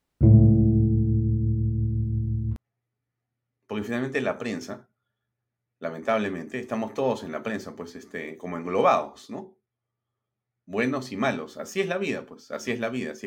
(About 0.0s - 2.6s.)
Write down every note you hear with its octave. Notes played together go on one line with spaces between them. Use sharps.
C#2 A2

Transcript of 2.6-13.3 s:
porque finalmente la prensa, lamentablemente, estamos todos en la prensa, pues, este, como englobados, ¿no? Buenos y malos, así es la vida, pues, así es la vida, así